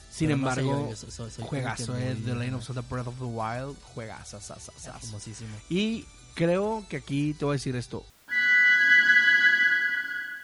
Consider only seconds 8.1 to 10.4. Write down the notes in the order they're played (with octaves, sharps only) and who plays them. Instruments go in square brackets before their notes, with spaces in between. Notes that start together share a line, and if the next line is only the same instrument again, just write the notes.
[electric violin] F#6 G#6 [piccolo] B6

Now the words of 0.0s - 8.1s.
Sin Pero no embargo, yo- yo soy- soy como juegazo muy- The Lane of Zelda Breath of the Wild. Juegazo, sa, sa, sa. Hermosísimo. Y creo que aquí te voy a decir esto.